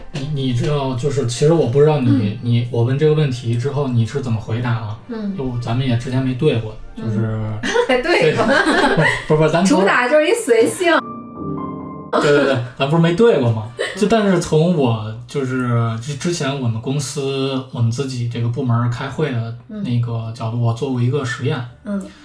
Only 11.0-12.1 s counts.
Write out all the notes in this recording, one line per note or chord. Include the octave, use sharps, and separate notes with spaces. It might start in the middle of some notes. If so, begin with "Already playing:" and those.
Already playing: A#1 A#2 A3 D4 D6
F2 D#3 G3 D4 D6
C6
C6